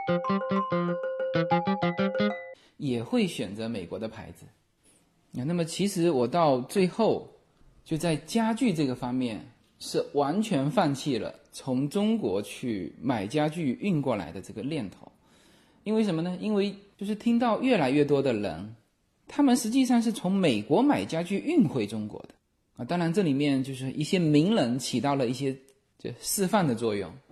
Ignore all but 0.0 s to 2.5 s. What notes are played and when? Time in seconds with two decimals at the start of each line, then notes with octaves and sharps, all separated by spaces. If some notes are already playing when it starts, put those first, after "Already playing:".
Already playing: G5
0.08 F3 C5
0.24 C6
0.30 G3
0.41 C5
0.51 G3
0.56 C6
0.72 F3 C5
0.88 C5
1.03 C5
1.20 C5
1.35 E3 C5
1.51 F3 G#5
1.67 G3 G#5
1.82 F3 F5
1.98 G3 C5
2.15 C5
2.20 G#3
2.30 F5